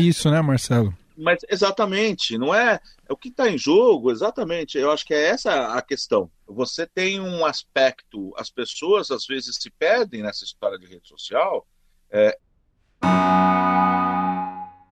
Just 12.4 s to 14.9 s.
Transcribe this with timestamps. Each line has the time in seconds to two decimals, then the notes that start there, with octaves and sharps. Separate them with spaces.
13.03 F#2 B3 G#5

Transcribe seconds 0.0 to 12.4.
isso, né, Marcelo? Mas exatamente, não é, o que está em jogo, exatamente. Eu acho que é essa a questão. Você tem um aspecto, as pessoas às vezes se perdem nessa história de rede social é,